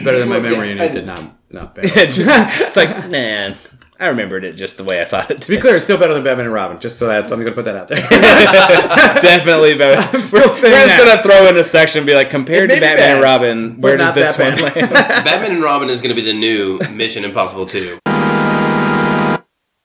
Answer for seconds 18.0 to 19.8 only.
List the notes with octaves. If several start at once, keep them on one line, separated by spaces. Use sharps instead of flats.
D#3 G3 G#3 A#3 B3 F4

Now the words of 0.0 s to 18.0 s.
better than my Well, yeah, memory, and it I- did not. Not bad. it's like, man, I remembered it just the way I thought it to be clear, it's still better than Batman and Robin. Just so that I'm going to put that out there. Definitely better. I'm still saying We're just gonna throw in a section and be like, compared to may be Batman and Robin, where does this that one land? Batman and Robin is going to be the new Mission Impossible 2.